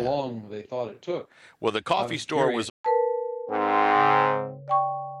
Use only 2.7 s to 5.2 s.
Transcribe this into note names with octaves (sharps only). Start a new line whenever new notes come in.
A#4 B4 A5
G#2 C4
C#3
D5 G5 C#6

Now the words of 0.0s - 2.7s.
long they thought it took. Well, the coffee I'm store was